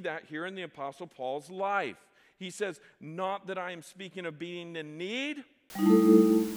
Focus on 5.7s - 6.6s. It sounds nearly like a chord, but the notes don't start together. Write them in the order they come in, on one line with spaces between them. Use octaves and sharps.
G3 D#4 E4 A3 A4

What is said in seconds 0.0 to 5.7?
that here in the Apostle Paul's life. He says, Not that I am speaking of being in need,